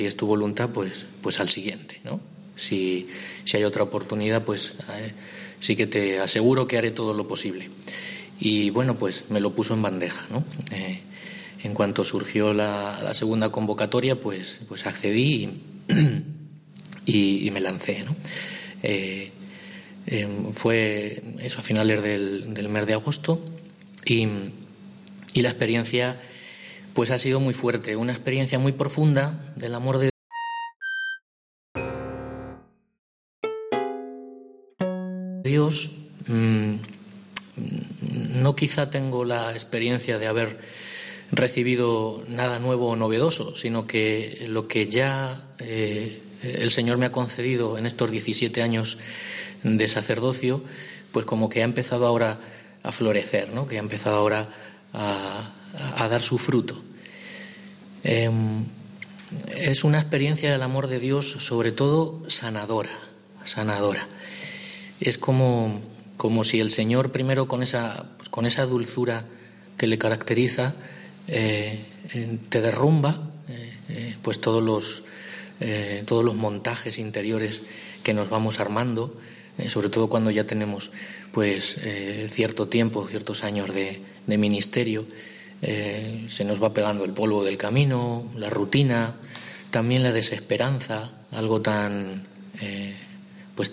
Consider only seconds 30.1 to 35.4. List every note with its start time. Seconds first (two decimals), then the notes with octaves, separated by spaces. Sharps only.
30.33 A#5
30.82 G6
31.75 D1 C3 C4 A#4 D#7
33.44 A4
33.72 C4 G4 G#4 B4 F5 G#5
34.81 F#3 C#5